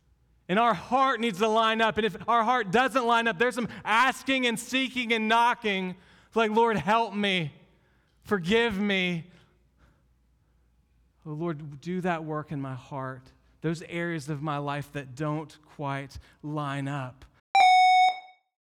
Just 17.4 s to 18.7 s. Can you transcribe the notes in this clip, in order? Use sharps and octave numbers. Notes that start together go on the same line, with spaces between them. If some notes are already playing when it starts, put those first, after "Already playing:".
G5
F#5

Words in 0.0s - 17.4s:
And our heart needs to line up. And if our heart doesn't line up, there's some asking and seeking and knocking. Like, Lord, help me. Forgive me. Oh, Lord, do that work in my heart. Those areas of my life that don't quite line up.